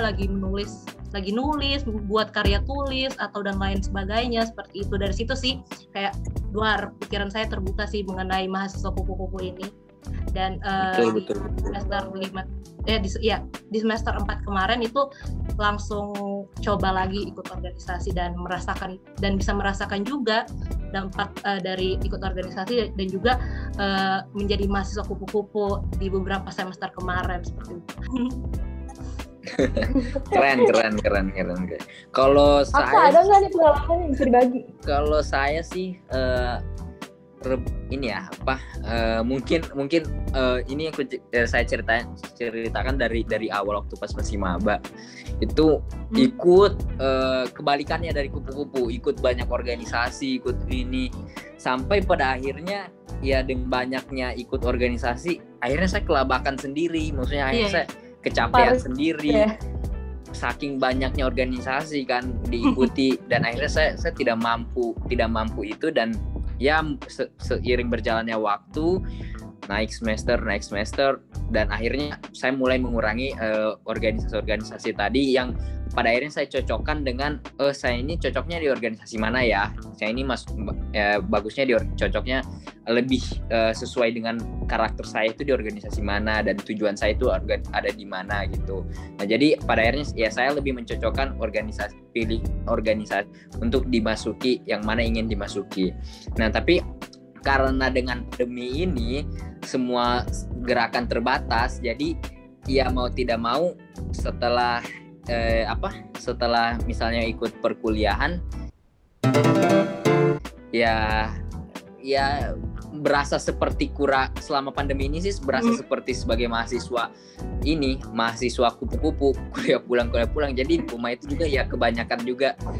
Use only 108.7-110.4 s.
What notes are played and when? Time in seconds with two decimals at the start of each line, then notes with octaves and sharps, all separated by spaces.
109.24 C3
109.34 B2 D3
109.44 C3 E3
109.55 G3
109.62 F3
109.69 E3 G3
110.05 D3 F3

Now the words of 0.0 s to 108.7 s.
lagi menulis lagi nulis buat karya tulis atau dan lain sebagainya seperti itu. Dari situ sih kayak luar pikiran saya terbuka sih mengenai mahasiswa kupu-kupu ini dan uh, betul, betul, betul. semester lima eh di, ya di semester 4 kemarin itu langsung coba lagi ikut organisasi dan merasakan dan bisa merasakan juga dampak uh, dari ikut organisasi dan juga uh, menjadi mahasiswa kupu-kupu di beberapa semester kemarin seperti itu. keren keren keren keren kalau saya ada nggak nih pengalaman yang bisa dibagi kalau saya sih uh, ini ya apa uh, mungkin mungkin uh, ini yang uh, saya cerita ceritakan dari dari awal waktu pas masih maba itu hmm. ikut uh, kebalikannya dari kupu-kupu ikut banyak organisasi ikut ini sampai pada akhirnya ya dengan banyaknya ikut organisasi akhirnya saya kelabakan sendiri maksudnya akhirnya yeah. saya kecapean Paris. sendiri yeah. saking banyaknya organisasi kan diikuti dan akhirnya saya saya tidak mampu tidak mampu itu dan ya se seiring berjalannya waktu naik semester naik semester dan akhirnya saya mulai mengurangi eh, organisasi-organisasi uh, tadi yang pada akhirnya saya cocokkan dengan oh saya ini cocoknya di organisasi mana ya? Saya ini mas ya, bagusnya di cocoknya lebih uh, sesuai dengan karakter saya itu di organisasi mana dan tujuan saya itu ada di mana gitu. Nah jadi pada akhirnya ya saya lebih mencocokkan organisasi pilih organisasi untuk dimasuki yang mana ingin dimasuki. Nah tapi karena dengan demi ini semua gerakan terbatas jadi ya mau tidak mau setelah eh, apa setelah misalnya ikut perkuliahan